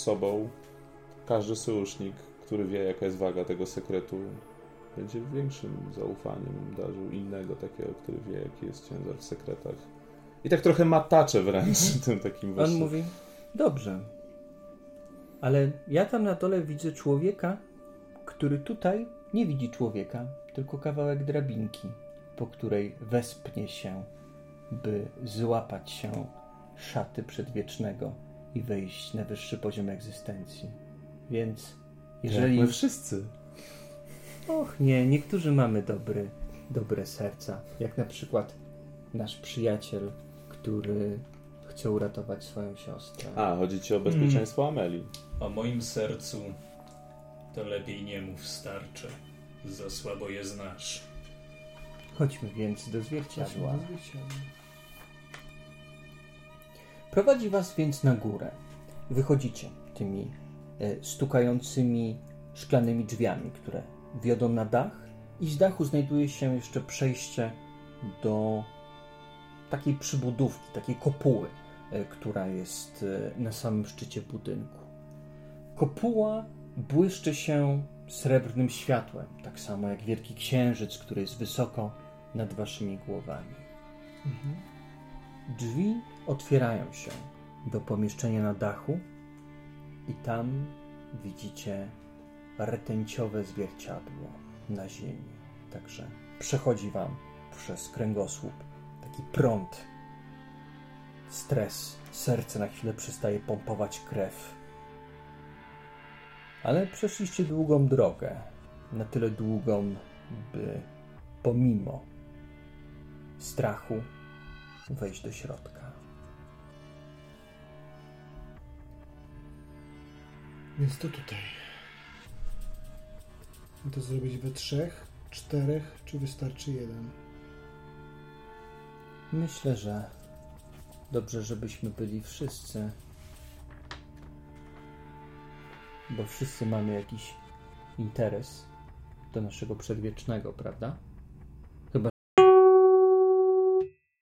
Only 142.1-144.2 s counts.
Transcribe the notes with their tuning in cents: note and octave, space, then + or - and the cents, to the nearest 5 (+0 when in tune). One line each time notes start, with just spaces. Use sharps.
F#4 +30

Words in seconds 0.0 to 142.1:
sobą, każdy sojusznik, który wie, jaka jest waga tego sekretu, będzie większym zaufaniem darzył innego takiego, który wie, jaki jest ciężar w sekretach. I tak trochę matacze wręcz tym takim On właśnie. mówi, dobrze, ale ja tam na dole widzę człowieka, który tutaj nie widzi człowieka, tylko kawałek drabinki, po której wespnie się, by złapać się szaty przedwiecznego i wejść na wyższy poziom egzystencji. Więc jeżeli... Jak my wszyscy. Och nie, niektórzy mamy dobry, dobre serca. Jak na przykład nasz przyjaciel, który chce uratować swoją siostrę. A, chodzi ci o bezpieczeństwo Ameli. O moim sercu to lepiej nie mów starcze. Za słabo je znasz. Chodźmy więc do zwierciadła. Patrzmy na zwierciadło. Prowadzi was więc na górę. Wychodzicie tymi e, stukającymi szklanymi drzwiami, które wiodą na dach i z dachu znajduje się jeszcze przejście do takiej przybudówki, takiej kopuły, e, która jest e, na samym szczycie budynku. Kopuła błyszczy się srebrnym światłem, tak samo jak wielki księżyc, który jest wysoko nad waszymi głowami. Drzwi otwierają się do pomieszczenia na dachu i tam widzicie rtęciowe zwierciadło na ziemi. Także przechodzi wam przez kręgosłup taki prąd, stres, serce na chwilę przestaje pompować krew. Ale przeszliście długą drogę, na tyle długą, by pomimo strachu wejść do środka. Więc to tutaj. I to zrobić we trzech, czterech, czy wystarczy jeden? Myślę, że dobrze, żebyśmy byli wszyscy. Bo wszyscy mamy jakiś interes do naszego przedwiecznego, prawda? Chyba,